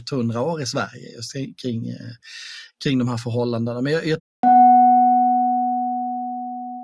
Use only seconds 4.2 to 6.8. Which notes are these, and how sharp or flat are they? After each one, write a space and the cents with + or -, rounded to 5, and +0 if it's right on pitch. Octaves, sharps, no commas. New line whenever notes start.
B3 +0 F#5 +0